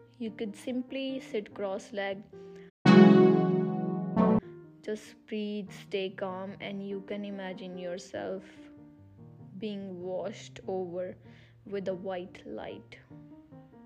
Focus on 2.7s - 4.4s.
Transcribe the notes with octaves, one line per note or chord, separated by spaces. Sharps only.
C#3 E3 F#3 G#3 F#4
B2 F#3 A3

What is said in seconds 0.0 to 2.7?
you could simply sit cross legged,